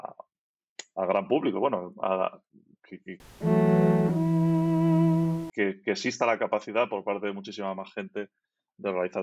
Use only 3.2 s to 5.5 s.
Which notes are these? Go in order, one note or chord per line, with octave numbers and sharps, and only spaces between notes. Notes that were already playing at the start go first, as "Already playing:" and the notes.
E3 F#3 A3
E4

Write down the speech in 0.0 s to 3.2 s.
al gran público. Bueno, que,